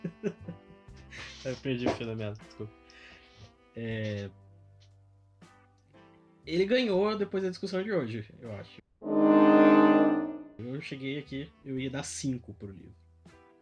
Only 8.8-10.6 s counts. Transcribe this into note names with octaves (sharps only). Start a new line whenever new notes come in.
F#2 D#3 G#3 C4 D4 D#4